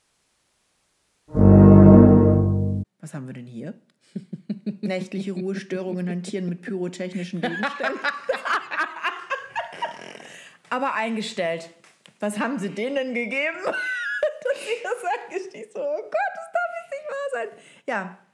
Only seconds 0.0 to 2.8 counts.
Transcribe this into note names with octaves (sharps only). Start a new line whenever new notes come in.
G1 D#3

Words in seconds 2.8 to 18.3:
was haben wir denn hier? Nächtliche Ruhestörungen hantieren mit pyrotechnischen Gegenständen. Aber eingestellt. Was haben Sie denen denn gegeben? Dass ich das eingestiegen so, oh Gott, das darf jetzt nicht wahr sein. Ja,